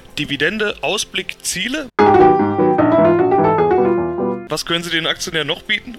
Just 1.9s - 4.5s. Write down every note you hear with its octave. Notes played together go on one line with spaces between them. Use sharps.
G#2 G#4
G4
F#4
D#3 F#3 B3 G4
G#2
D#3 F#3 B3
A#1 D#4
E4
G#2 E3
F4
A#1 F#4
G4
G#2 E3
A4
E2 G#4
F#4
B2 G3 B3
F4
E2
B2 G3 B3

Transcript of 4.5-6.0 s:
Was können Sie den Aktionären noch bieten?